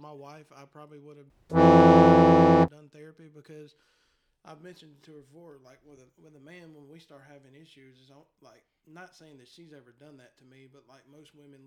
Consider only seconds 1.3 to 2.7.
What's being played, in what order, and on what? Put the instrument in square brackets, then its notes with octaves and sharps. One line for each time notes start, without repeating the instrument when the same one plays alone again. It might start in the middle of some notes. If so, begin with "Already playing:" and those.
[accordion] F2 E3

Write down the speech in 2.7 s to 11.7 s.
done therapy because I've mentioned to her before, like with a with a man when we start having issues, is like not saying that she's ever done that to me, but like most women